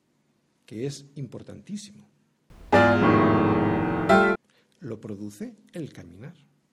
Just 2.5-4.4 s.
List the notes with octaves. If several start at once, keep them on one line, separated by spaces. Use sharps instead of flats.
E2 G#2 G#3 F4 G#4 D5
F1 A2 D#3
G3 A3 F4 E5 G5